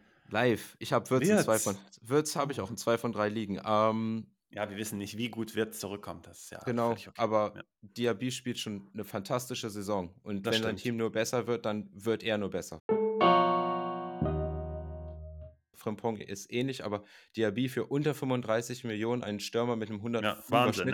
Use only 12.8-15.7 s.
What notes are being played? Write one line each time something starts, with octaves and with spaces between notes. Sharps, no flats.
G#3 A4
B2 F3 F#3 C#6
D#2 D#5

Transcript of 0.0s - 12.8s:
Live. Ich habe Würz, in zwei von. Würz habe ich auch in zwei von drei liegen. Ähm, ja, wir wissen nicht, wie gut Wirtz zurückkommt. Das ist ja genau, okay. aber ja. Diaby spielt schon eine fantastische Saison. Und das wenn stimmt. sein Team nur besser wird, dann wird er nur besser.